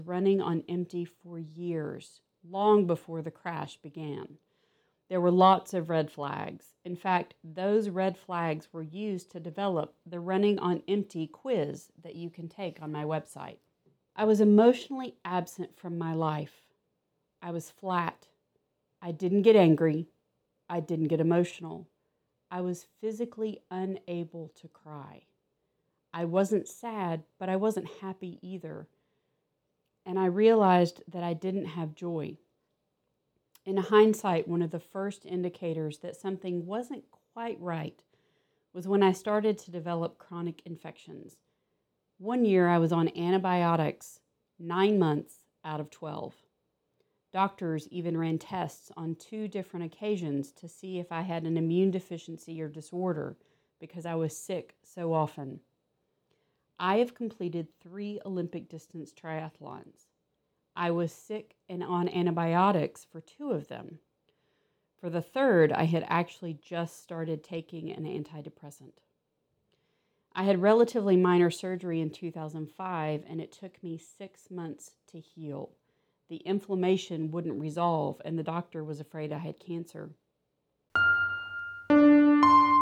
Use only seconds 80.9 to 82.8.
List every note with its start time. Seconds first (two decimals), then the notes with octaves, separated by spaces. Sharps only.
80.95 F6
81.90 D4
82.43 C6